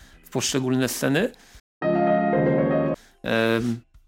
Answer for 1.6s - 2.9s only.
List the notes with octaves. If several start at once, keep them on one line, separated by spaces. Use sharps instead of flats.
C#2 C#3 F3 D#5
F5
D#5
D#2 C#3 F3 C5
C5
C#5
D#5